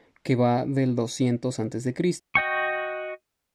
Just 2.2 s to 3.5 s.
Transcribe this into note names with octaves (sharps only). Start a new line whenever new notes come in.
F#4 D#5 G5 C#6